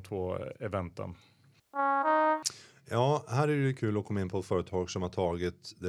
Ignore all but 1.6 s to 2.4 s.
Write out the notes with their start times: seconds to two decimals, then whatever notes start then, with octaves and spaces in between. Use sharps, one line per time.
1.75 C#4
2.04 D#4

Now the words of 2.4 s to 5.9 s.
Ja, här är det kul att komma in på ett företag som har tagit det